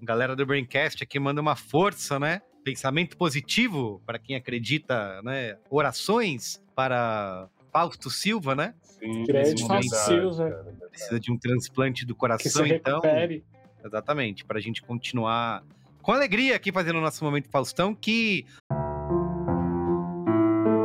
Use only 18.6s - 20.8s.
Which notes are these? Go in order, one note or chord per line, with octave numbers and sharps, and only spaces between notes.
D2
F3
F2
F3
A2
A3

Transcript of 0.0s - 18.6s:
a galera do Braincast aqui manda uma força, né? Pensamento positivo para quem acredita, né? Orações para Fausto Silva, né? Sim, Grande Fausto Silva. cara, verdade. Precisa de um transplante do Que coração, se então. Exatamente, para a gente continuar com alegria aqui fazendo o nosso Momento Faustão, que,